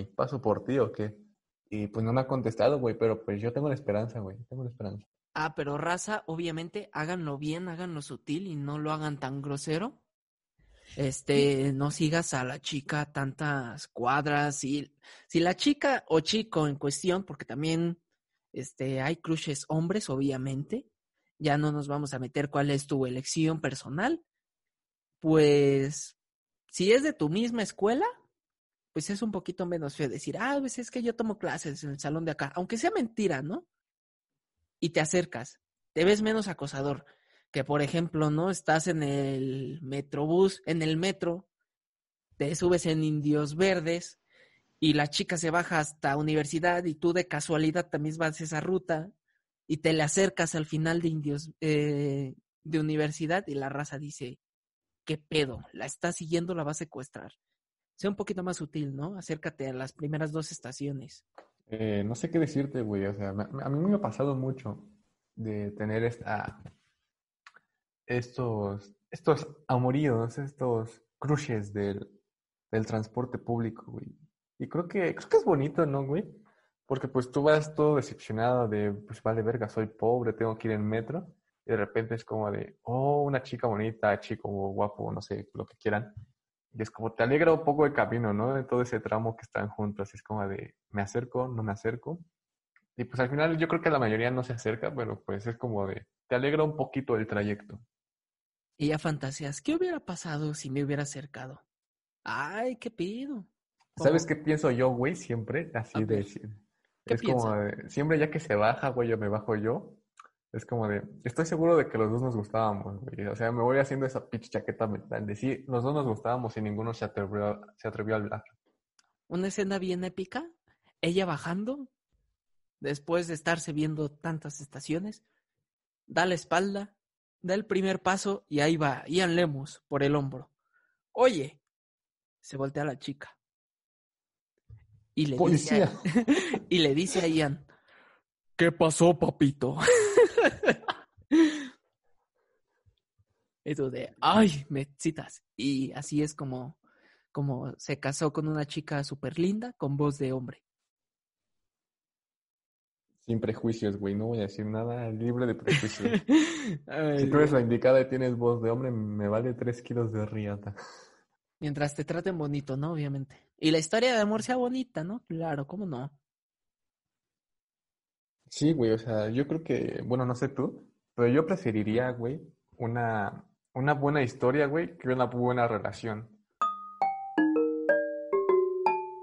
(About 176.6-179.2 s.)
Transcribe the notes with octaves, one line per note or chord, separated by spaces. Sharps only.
D#6
G5
D#4
A#4
D5
G4
F#4
A5